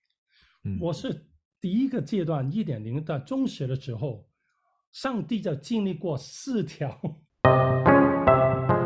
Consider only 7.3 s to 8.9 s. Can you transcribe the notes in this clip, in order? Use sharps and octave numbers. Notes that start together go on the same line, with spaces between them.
C3 D#5
F3 G#3 C#4
C3 E5
F3 G#3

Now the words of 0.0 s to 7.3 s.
嗯、我是第一个阶段一点零的中学的时候，上帝就经历过四条。